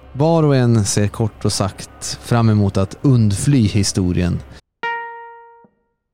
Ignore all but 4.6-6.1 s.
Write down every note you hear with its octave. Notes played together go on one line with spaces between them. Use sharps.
A#4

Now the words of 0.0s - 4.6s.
Var och en ser kort och sagt fram emot att undfly historien,